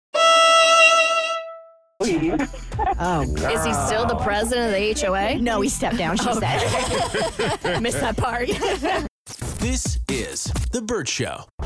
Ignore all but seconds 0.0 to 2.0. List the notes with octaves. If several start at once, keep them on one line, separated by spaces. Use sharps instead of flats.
E5 F7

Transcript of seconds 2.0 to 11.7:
leave. Oh, girl. Is he still the president of the HOA? No, he stepped down, she said. Missed that part. This is The Bert Show.